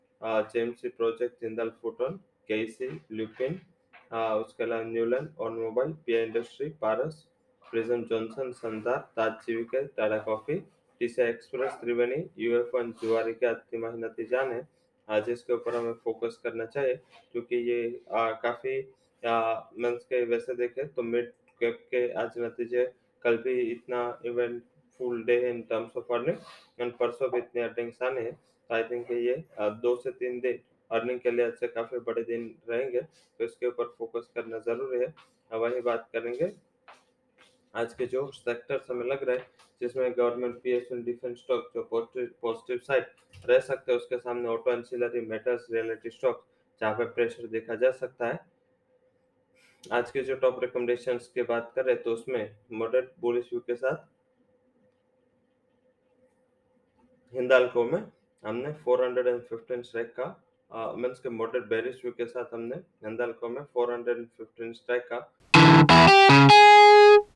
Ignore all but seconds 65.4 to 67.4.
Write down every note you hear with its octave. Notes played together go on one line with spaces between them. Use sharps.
D3 E3
E2 E4
G4
C#3
G#4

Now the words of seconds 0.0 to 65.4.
JMC Project, Jindal Photon, KC, Lupin, उसके अलावा Neuland automobile P industry Paras prism Johnson Sandhar Taj Jeevika Tata coffee TC express Triveni UF and Zuari के तिमाही नतीजान है आज इसके ऊपर हमें focus करना चाहिए क्योंकि ये आ, काफ़ी मंथ के वैसे देखें तो मिड कैप के आज नतीजे, कल भी इतना event full day in terms of earning and परसों भी इतने अर्निंग्स आने हैं तो आई थिंक ये दो से तीन दिन अर्निंग के लिए अच्छे काफ़ी बड़े दिन रहेंगे तो इसके ऊपर फोकस करना ज़रूरी है। वही बात करेंगे, आज के जो सेक्टर्स हमें लग रहे हैं, जिसमें government P S defence stock जो पॉजिटिव साइड रह सकते हैं, उसके सामने auto ancillary metals reality stock जहाँ पे प्रेशर देखा जा सकता है। आज के जो टॉप रिकमेंडेशन की बात करें तो उसमें मॉडरेट बुलिश व्यू के साथ हिंदाल्को में हमने 415 स्ट्राइक का मीन्स के मॉडरेट बेरिश व्यू के साथ हमने हिंदाल्को में 415 स्ट्राइक का